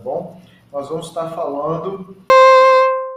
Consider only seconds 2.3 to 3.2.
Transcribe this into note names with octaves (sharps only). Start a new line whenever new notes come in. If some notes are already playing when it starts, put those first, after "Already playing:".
Already playing: C5